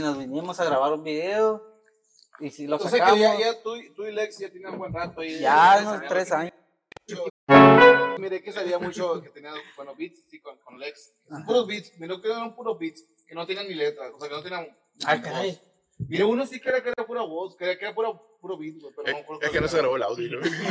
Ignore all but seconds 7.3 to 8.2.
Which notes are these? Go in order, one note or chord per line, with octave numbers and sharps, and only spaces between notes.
C#3 F#3 A3 C#4 C#5
B4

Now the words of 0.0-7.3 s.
nos vinimos a grabar un video. Y si lo O sea que sacamos, ya, ya tú, y- tú y Lex ya tienen un buen rato ahí. ya unos tres que- años. Y